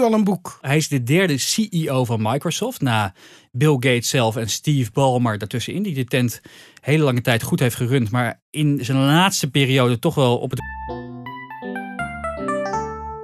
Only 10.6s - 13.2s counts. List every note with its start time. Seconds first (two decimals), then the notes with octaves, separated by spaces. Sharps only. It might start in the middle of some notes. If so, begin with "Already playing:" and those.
Already playing: C2 A5
10.88 B2 B3 F4
11.26 C3 B5
11.50 A5
11.62 G3 B3
11.75 G5
11.99 D2 F5
12.24 E5
12.37 C3 G3 D4
12.48 D5
12.65 G4
12.73 D2 A4